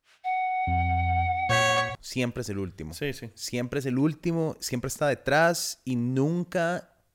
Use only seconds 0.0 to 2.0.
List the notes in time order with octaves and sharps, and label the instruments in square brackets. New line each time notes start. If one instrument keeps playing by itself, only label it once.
[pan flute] F#5
[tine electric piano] F2
[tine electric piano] A#2 G6 B6 [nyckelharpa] C#5